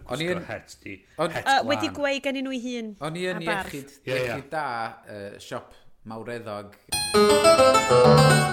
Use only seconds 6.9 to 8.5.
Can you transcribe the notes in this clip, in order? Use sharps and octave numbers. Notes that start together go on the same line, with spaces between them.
G#5
G#3
D4
E4
C4
A4
B2
D2
C4
F#4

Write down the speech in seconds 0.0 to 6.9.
gwisgo het di. On, het uh, wedi gweu gan nhw i hun. O'n i yn iechyd, yeah, yeah. iechyd da uh, siop mawreddog